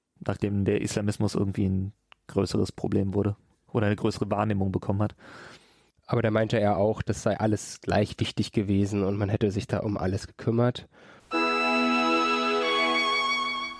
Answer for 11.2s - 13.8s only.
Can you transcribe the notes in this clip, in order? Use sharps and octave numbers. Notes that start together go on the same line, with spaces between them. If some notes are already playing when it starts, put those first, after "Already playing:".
B3 E4 G#4 E6
C#6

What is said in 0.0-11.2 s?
nachdem der Islamismus irgendwie ein größeres Problem wurde oder eine größere Wahrnehmung bekommen hat. Aber da meinte er auch, das sei alles gleich wichtig gewesen und man hätte sich da um alles gekümmert.